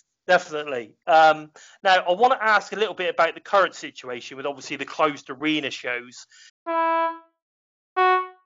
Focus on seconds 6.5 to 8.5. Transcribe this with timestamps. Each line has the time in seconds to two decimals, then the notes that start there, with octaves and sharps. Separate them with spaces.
6.68 E4
7.97 F#4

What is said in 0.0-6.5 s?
Definitely. Um, now, I want to ask a little bit about the current situation with obviously the closed arena shows.